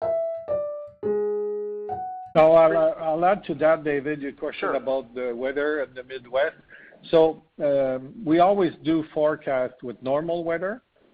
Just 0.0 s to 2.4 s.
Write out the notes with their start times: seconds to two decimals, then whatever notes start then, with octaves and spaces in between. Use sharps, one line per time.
0.02 E5
0.48 D5
1.03 G#3
1.89 F#5